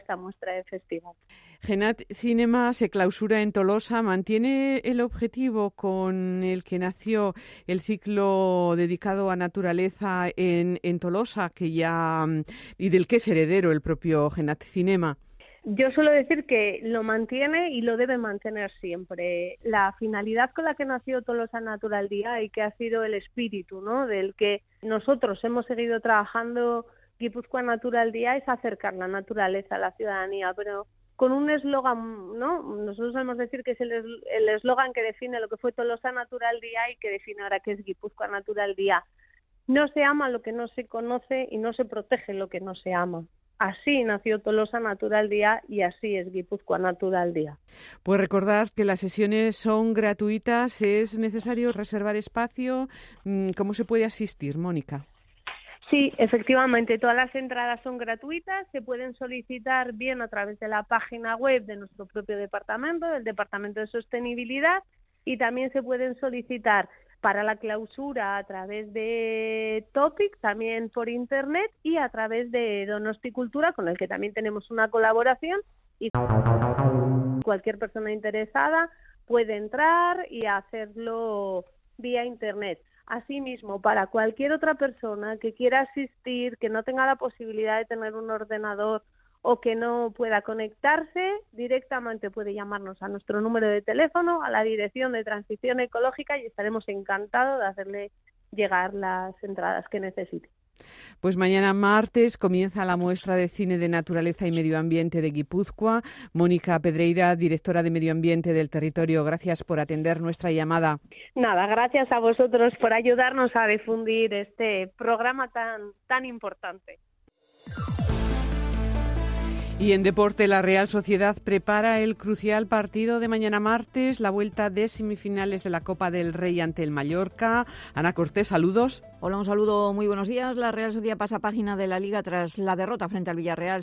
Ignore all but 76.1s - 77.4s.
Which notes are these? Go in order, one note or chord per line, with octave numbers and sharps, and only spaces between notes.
B2
A2
A#2
B2
C#3
C3
B2
C3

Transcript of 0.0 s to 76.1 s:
esta muestra de festival. Genat Cinema se clausura en Tolosa, mantiene el objetivo con el que nació el ciclo dedicado a naturaleza en, en Tolosa, que ya y del que es heredero el propio Genat Cinema. Yo suelo decir que lo mantiene y lo debe mantener siempre. La finalidad con la que nació Tolosa Natural Día y que ha sido el espíritu, ¿no? Del que nosotros hemos seguido trabajando Guipúzcoa Natural Día es acercar la naturaleza a la ciudadanía, pero con un eslogan, ¿no? Nosotros sabemos decir que es el eslogan que define lo que fue Tolosa Natural Día y que define ahora que es Guipúzcoa Natural Día. No se ama lo que no se conoce y no se protege lo que no se ama. Así nació Tolosa Natural Día y así es Guipúzcoa Natural Día. Pues recordar que las sesiones son gratuitas, es necesario reservar espacio. Mm, ¿Cómo se puede asistir, Mónica? Sí, efectivamente, todas las entradas son gratuitas, se pueden solicitar bien a través de la página web de nuestro propio departamento, del Departamento de Sostenibilidad, y también se pueden solicitar para la clausura a través de Topic, también por Internet y a través de Donosticultura, con el que también tenemos una colaboración y